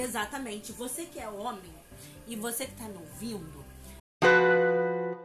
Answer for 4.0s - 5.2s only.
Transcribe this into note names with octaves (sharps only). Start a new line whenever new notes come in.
F3 F#4 B4